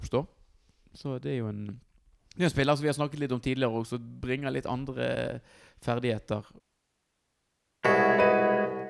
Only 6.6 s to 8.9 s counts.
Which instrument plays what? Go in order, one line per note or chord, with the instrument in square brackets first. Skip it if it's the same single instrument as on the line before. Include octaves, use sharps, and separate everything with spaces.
[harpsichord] C2 B2 [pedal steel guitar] G#3 E4 F#4
[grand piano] B4 D#5 D#7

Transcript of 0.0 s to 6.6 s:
oppstå. Så det er jo en er en spiller som vi har snakket litt om tidligere, og som bringer litt andre ferdigheter.